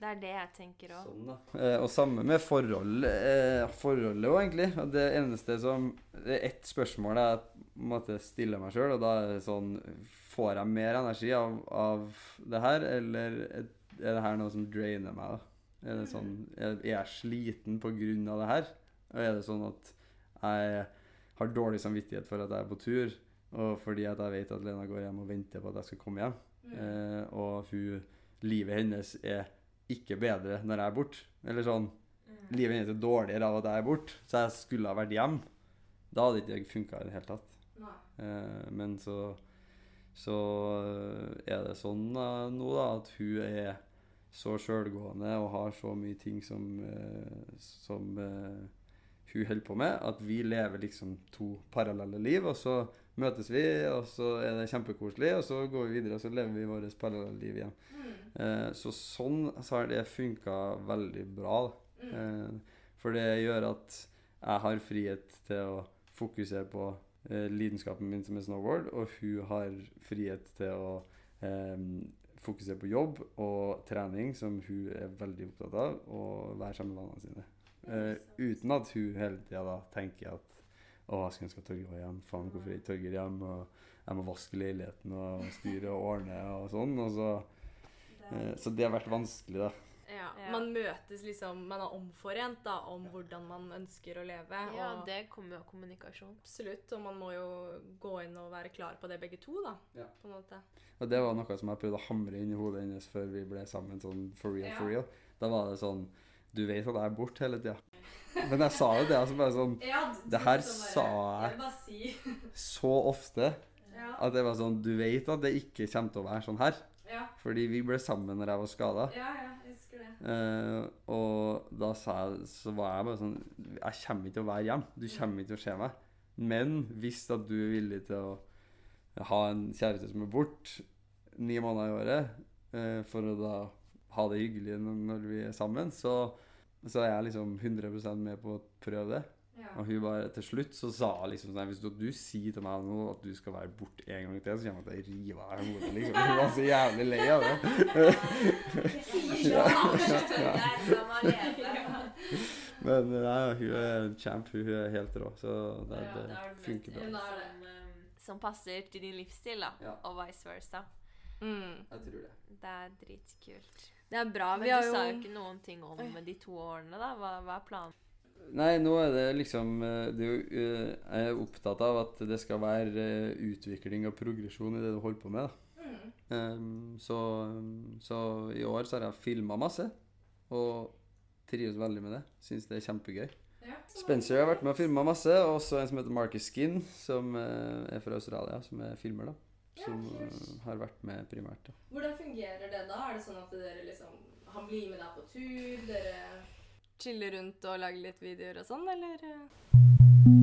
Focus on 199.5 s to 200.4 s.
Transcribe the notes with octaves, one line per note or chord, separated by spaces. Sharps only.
B2
B2
B3